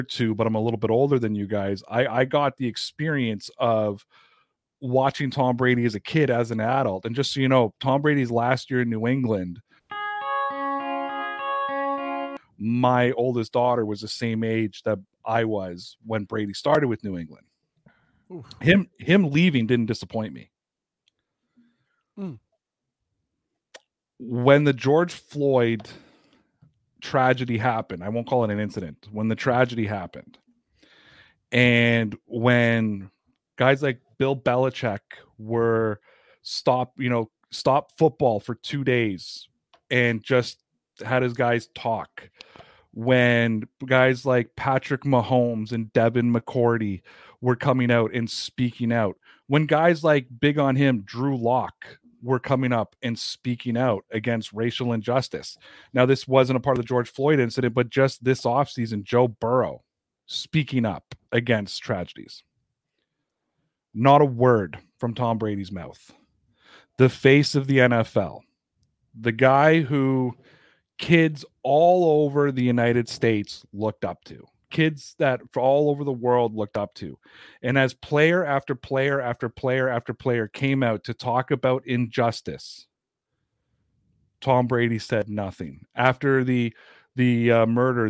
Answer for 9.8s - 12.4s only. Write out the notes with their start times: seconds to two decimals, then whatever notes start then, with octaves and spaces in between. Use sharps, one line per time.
9.91 G#4
10.21 C#5
10.50 C#4
10.80 F4
11.09 G#4
11.39 C#5
11.69 C#4
11.98 F4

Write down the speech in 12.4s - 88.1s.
my oldest daughter was the same age that I was when Brady started with New England. Oof. Him him leaving didn't disappoint me. Hmm. When the George Floyd tragedy happened, I won't call it an incident. When the tragedy happened, and when guys like Bill Belichick were stop, you know, stop football for two days and just had his guys talk. When guys like Patrick Mahomes and Devin McCourty were coming out and speaking out. When guys like big on him, Drew Lock, were coming up and speaking out against racial injustice. Now, this wasn't a part of the George Floyd incident, but just this offseason, Joe Burrow speaking up against tragedies. Not a word from Tom Brady's mouth. The face of the NFL, the guy who kids all over the United States looked up to, kids that all over the world looked up to. And as player after player after player after player came out to talk about injustice, Tom Brady said nothing. After the the uh, murder,